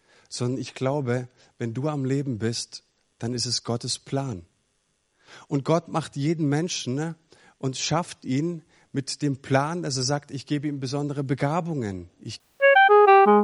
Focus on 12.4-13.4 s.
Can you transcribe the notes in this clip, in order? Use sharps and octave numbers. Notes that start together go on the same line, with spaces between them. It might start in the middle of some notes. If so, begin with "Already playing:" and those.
C#5
G5
G#4
G4
G#3